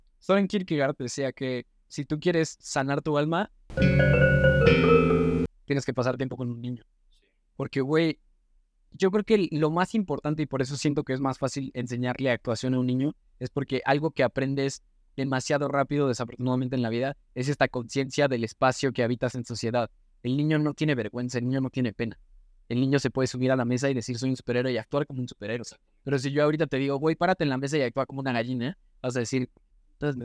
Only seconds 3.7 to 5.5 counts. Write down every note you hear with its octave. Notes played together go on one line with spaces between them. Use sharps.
D2 C#3 F#3 C5
C5 D5
B4
C5
C5
A#4
E2 C3 D#3 B4
A4
A#4
A4